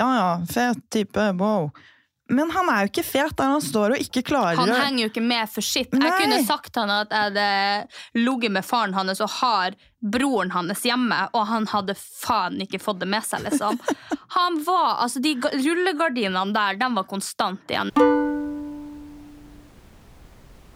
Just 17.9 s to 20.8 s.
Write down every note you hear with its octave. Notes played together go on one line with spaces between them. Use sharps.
D4 B4